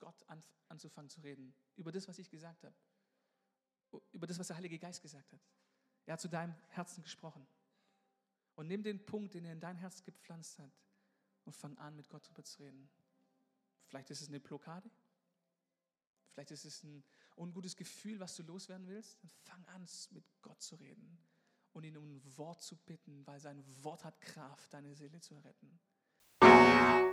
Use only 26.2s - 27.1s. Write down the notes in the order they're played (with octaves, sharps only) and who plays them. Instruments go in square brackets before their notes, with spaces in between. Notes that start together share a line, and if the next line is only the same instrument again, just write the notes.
[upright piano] A#1 E2 [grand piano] F#3 D6 [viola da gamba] F#4